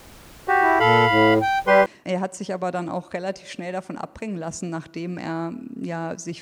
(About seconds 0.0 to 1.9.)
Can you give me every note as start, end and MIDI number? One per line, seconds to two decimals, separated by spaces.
0.48 0.79 66
0.48 0.79 67
0.61 0.79 64
0.80 1.05 46
0.80 1.05 69
0.80 1.34 77
0.80 1.34 83
1.09 1.39 45
1.42 1.58 79
1.67 1.81 55
1.67 1.84 67
1.67 1.84 71
1.67 1.84 84